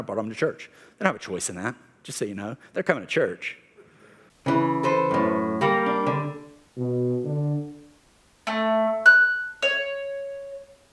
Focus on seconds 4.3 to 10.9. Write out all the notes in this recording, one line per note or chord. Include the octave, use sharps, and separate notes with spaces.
C#3 E3
A4 B4 C5
F#2 A2
G3 A#3
D4
D3
B2
D3
A3
F#6
C#5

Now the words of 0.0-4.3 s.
I brought them to church. They don't have a choice in that, just so you know. They're coming to church.